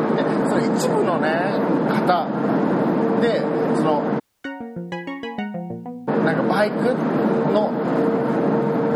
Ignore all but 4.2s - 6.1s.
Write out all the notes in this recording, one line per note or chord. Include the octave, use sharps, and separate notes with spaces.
C#4 F#5 A#5
A#3
F3
F3 G#5 B5
C#4 A#5 C#6
A#3 G#5 B5
G#3 F#5 A#5
F3
A#2
B3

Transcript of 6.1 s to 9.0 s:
なんかバイクの、